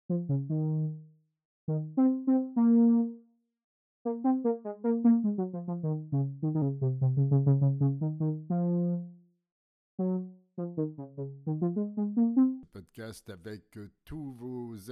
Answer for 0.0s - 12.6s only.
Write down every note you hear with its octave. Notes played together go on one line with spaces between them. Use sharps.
F3
C#3
D#3
D#3
C4
C4
A#3
A#3
C4
A#3
G#3
A#3
A#3
G#3
F#3
F3
F3
D#3
C#3
D#3
D#3
C#3
C3
C3
C#3
C#3
C#3
C#3
C#3
D#3
D#3
F3
F#3
F3
D#3
C#3
C#3
D#3
F3
G#3
G#3
A#3
C4